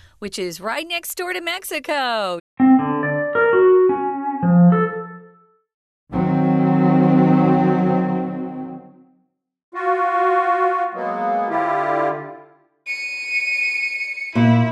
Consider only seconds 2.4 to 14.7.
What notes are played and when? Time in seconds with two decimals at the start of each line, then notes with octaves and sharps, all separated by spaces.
2.60 C4
2.79 D3
3.03 D5
3.35 A#4
3.53 F#4
3.89 C#4
4.43 F3
4.72 A4
6.11 D#3 F#3 C4
9.74 F4 F#4
10.94 F#3 G#3 A#3 B3
11.49 D3 E4 F4 G4
12.86 C#7 D#7
14.35 A#2 E4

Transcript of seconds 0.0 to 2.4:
which is right next door to Mexico.